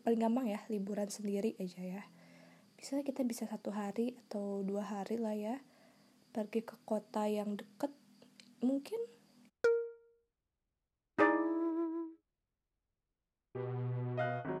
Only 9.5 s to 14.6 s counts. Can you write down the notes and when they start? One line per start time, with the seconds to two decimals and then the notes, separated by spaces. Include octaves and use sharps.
9.64 A#4
11.19 D#4 E4 G#4 D5
13.55 B2 G4
14.17 D#5 F5 F#6
14.45 G#1 F#3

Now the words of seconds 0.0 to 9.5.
paling gampang ya liburan sendiri aja ya. Misalnya kita bisa satu hari atau dua hari lah ya pergi ke kota yang deket mungkin